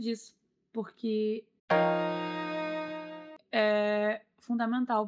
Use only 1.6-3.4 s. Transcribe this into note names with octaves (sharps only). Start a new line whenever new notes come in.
F3 D#4 A#4 C#5 D#5 F5 G5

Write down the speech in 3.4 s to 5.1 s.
é fundamental